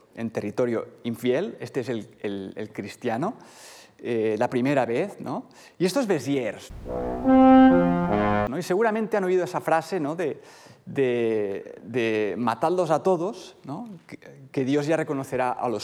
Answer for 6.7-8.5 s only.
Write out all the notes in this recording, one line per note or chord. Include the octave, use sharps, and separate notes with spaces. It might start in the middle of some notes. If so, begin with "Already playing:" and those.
B1
C4
F3
G#2